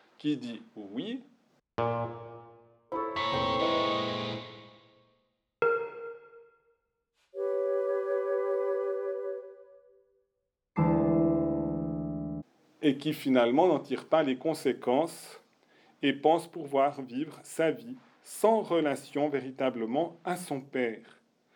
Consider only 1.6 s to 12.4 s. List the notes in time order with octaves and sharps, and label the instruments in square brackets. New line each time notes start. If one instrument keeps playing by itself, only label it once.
[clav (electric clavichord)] A#2
[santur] E4 C#5 [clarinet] A4 [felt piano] C5 B5 C#6
[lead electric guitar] A#2 [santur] A4 D6 [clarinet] C#6 [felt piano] B6
[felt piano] F1 A4 [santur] C5 G5
[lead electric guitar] A#2 G#3 [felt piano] E4 B4 D#5
[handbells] A#4
[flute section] G4 B4 C#5
[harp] D2 E3 G#3 A5 D6 C7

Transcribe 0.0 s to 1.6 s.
qui dit oui